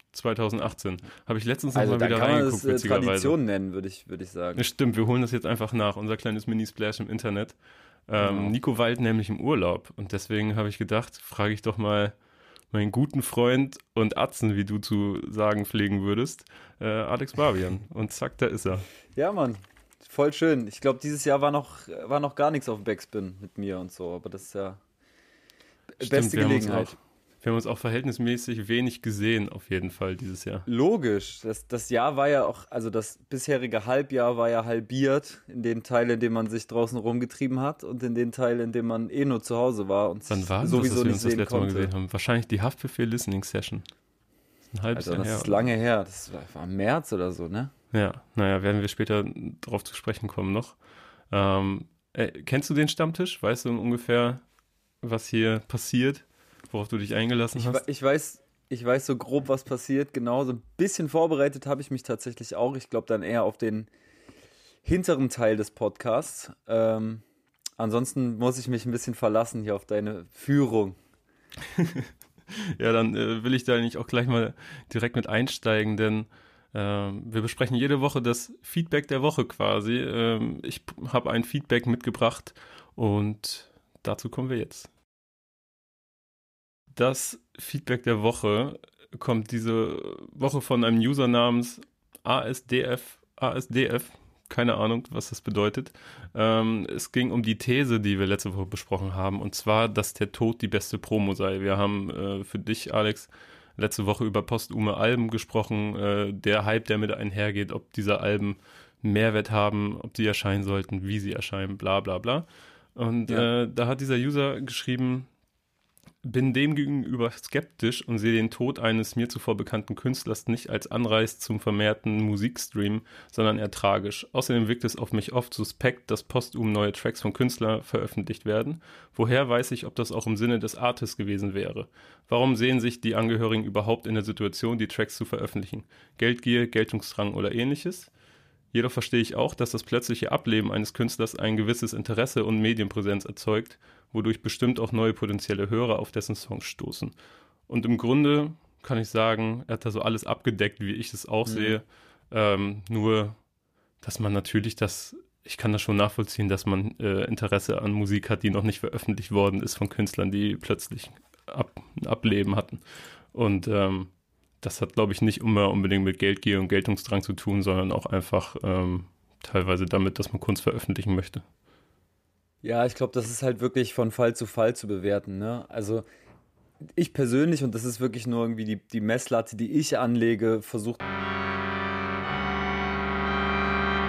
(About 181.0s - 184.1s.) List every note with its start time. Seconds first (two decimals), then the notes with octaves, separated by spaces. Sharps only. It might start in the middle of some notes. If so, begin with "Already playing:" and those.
Already playing: F#2 C#3 G3
181.19 C#5
181.69 D5
182.22 D2 C#3 G3 F#5
183.25 G5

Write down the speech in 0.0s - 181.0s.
2018. Habe ich letztens Also noch da mal wieder kann man reingeguckt, das äh. Tradition nennen, würde ich, würde ich sagen. Ja, stimmt, wir holen das jetzt einfach nach, unser kleines Mini-Splash im Internet. Ähm, Genau. Nico weilt nämlich im Urlaub und deswegen habe ich gedacht, frage ich doch mal meinen guten Freund und Atzen, wie du zu sagen pflegen würdest, äh, Alex Babian. Und zack, da ist er. Ja, Mann. Voll schön. Ich glaube, dieses Jahr war noch, war noch gar nichts auf Backspin mit mir und so, aber das ist ja Stimmt, beste haben Gelegenheit. Auch, wir haben uns auch verhältnismäßig wenig gesehen, auf jeden Fall dieses Jahr. Logisch. Das, das Jahr war ja auch, also das bisherige Halbjahr war ja halbiert in den Teil, in dem man sich draußen rumgetrieben hat und in den Teil, in dem man eh nur zu Hause war und Wann war sowieso das, dass wir nicht uns das letzte Mal konnte. gesehen haben? Wahrscheinlich die Haftbefehl Listening Session. Das ist ein halbes Also Jahr das her. ist lange her. Das war, war im März oder so, ne? Ja, naja, werden wir später drauf zu sprechen kommen noch. Ähm, äh, kennst du den Stammtisch? Weißt du ungefähr, was hier passiert, worauf du dich eingelassen Ich, hast? ich weiß, ich weiß so grob, was passiert. Genau, so ein bisschen vorbereitet habe ich mich tatsächlich auch. Ich glaube dann eher auf den hinteren Teil des Podcasts. Ähm, ansonsten muss ich mich ein bisschen verlassen hier auf deine Führung. Ja, dann äh, will ich da eigentlich auch gleich mal direkt mit einsteigen, denn ähm, wir besprechen jede Woche das Feedback der Woche quasi. Ähm, ich habe ein Feedback mitgebracht und dazu kommen wir jetzt. Das Feedback der Woche kommt diese Woche von einem User namens ASDF, ASDF, keine Ahnung, was das bedeutet. Ähm, es ging um die These, die wir letzte Woche besprochen haben, und zwar, dass der Tod die beste Promo sei. Wir haben äh, für dich, Alex, letzte Woche über postume Alben gesprochen, äh, der Hype, der mit einhergeht, ob diese Alben Mehrwert haben, ob sie erscheinen sollten, wie sie erscheinen, bla bla bla. Und Ja. äh, da hat dieser User geschrieben, bin dem gegenüber skeptisch und sehe den Tod eines mir zuvor bekannten Künstlers nicht als Anreiz zum vermehrten Musikstream, sondern eher tragisch. Außerdem wirkt es auf mich oft suspekt, dass postum neue Tracks von Künstlern veröffentlicht werden. Woher weiß ich, ob das auch im Sinne des Artists gewesen wäre? Warum sehen sich die Angehörigen überhaupt in der Situation, die Tracks zu veröffentlichen? Geldgier, Geltungsdrang oder ähnliches? Jedoch verstehe ich auch, dass das plötzliche Ableben eines Künstlers ein gewisses Interesse und Medienpräsenz erzeugt, wodurch bestimmt auch neue potenzielle Hörer auf dessen Songs stoßen. Und im Grunde kann ich sagen, er hat da so alles abgedeckt, wie ich es auch sehe. Ähm, nur, dass man natürlich das, ich kann das schon nachvollziehen, dass man äh, Interesse an Musik hat, die noch nicht veröffentlicht worden ist von Künstlern, die plötzlich ab, ein Ableben hatten. Und ähm, das hat, glaube ich, nicht immer unbedingt mit Geldgier und Geltungsdrang zu tun, sondern auch einfach ähm, teilweise damit, dass man Kunst veröffentlichen möchte. Ja, ich glaube, das ist halt wirklich von Fall zu Fall zu bewerten. Ne? Also ich persönlich, und das ist wirklich nur irgendwie die, die Messlatte, die ich anlege, versuche